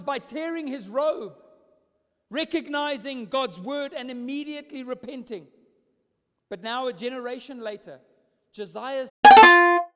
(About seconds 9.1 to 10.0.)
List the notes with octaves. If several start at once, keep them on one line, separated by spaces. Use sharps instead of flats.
G#5
G5
A4
F4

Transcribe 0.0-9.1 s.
by tearing his robe, recognizing God's word and immediately repenting. But now, a generation later, Josiah's